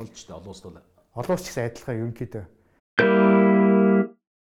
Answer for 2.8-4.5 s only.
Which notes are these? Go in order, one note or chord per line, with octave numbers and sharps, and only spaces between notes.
G3 A#3 E4 A#4 G6